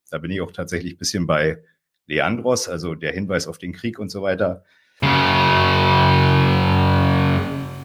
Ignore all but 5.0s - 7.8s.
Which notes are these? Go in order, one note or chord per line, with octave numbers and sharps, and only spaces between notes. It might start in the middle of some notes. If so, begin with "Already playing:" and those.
F#2 C#3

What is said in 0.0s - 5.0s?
Da bin ich auch tatsächlich bisschen bei Leandros, also der Hinweis auf den Krieg und so weiter